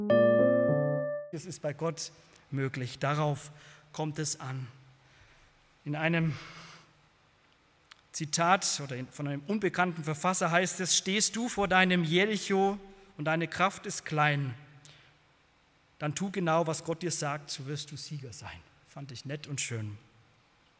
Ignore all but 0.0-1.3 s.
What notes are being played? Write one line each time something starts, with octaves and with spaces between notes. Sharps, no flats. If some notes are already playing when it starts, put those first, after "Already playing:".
Already playing: G#3
A#2 D5
C4
D3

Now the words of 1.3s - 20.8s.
ist, ist bei Gott möglich. Darauf kommt es an. In einem Zitat oder von einem unbekannten Verfasser heißt es, stehst du vor deinem Jericho und deine Kraft ist klein, dann tu genau, was Gott dir sagt, so wirst du Sieger sein. Fand ich nett und schön.